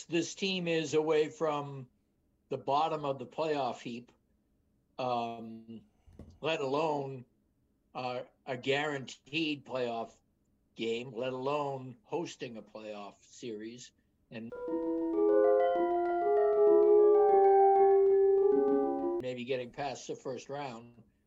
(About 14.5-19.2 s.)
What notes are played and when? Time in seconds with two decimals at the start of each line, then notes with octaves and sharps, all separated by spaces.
14.52 B4
14.68 E4
14.83 E4
14.98 E4
15.13 G#4
15.29 C5
15.44 F5
15.60 F5
15.75 F4
15.91 F5
16.06 F5
16.22 G#4
16.37 E5
16.53 G#4
16.67 F4
16.83 G#4
16.99 D5
17.15 G5
17.29 G4
17.44 G5
17.60 F5
17.76 G4
17.91 G4
18.06 G4
18.22 G#4
18.38 G#4
18.52 C#4
18.68 C#4
18.83 F4
18.99 F4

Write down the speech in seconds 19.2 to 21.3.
maybe getting past the first round,